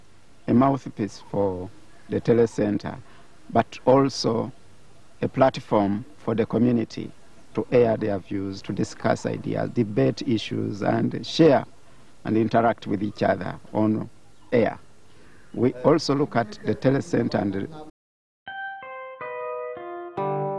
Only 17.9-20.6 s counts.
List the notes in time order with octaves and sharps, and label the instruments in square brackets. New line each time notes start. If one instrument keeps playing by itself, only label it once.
[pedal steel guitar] G5
C5
B4 D#5
F4
[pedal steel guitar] D3 [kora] G3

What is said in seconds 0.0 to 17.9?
a mouthpiece for the telecenter, but also a platform for the community to air their views, to discuss ideas, debate issues, and share and interact with each other on air. We also look at the telecenter and